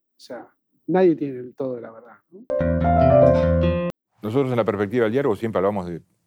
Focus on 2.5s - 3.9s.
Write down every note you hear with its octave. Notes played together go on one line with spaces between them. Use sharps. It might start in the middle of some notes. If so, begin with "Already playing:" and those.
Already playing: C5 D5
E2
E2 F5
E5
C3
D5
E2 C5
E2
F3